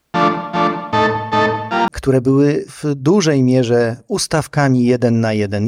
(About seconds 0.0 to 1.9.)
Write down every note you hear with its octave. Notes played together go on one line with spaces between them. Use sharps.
F3 A3 D4
F3 A3 D4
A2 A3 D#4 A4
A2 A3 D#4 A4
G3 A#3 F4